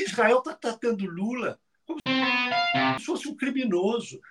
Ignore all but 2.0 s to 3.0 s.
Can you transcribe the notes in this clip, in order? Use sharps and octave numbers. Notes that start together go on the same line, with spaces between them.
C4
B3
F5
C3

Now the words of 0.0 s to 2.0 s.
Israel está tratando Lula como